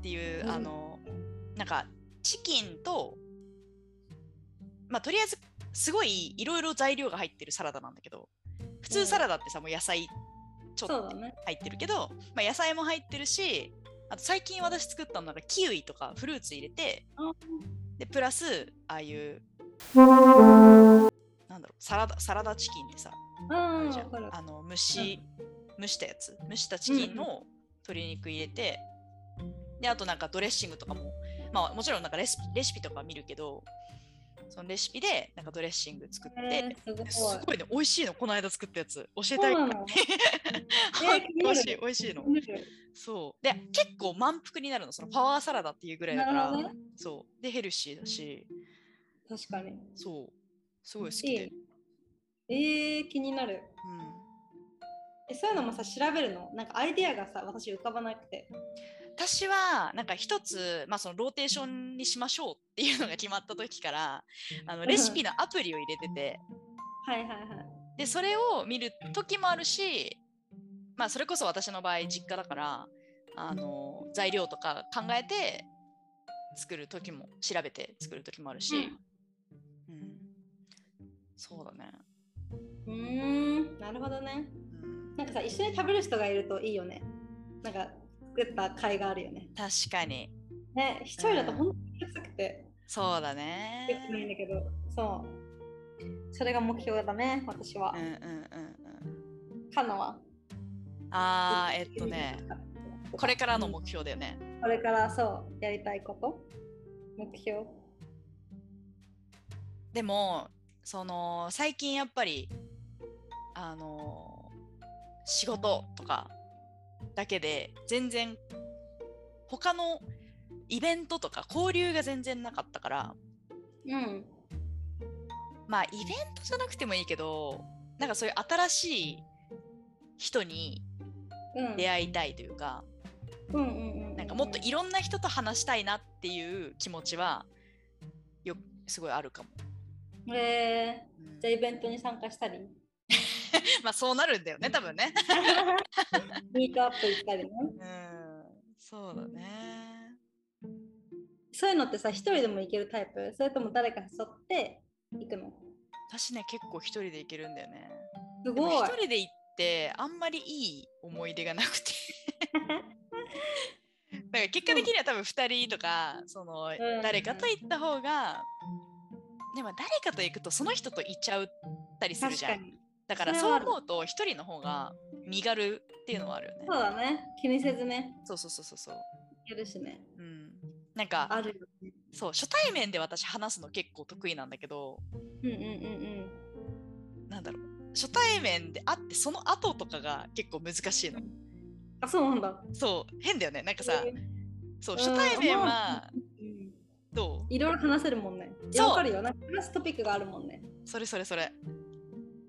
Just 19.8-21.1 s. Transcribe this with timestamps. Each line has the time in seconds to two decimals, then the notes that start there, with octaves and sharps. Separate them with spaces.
19.95 C4
20.09 C4
20.23 C4
20.37 A3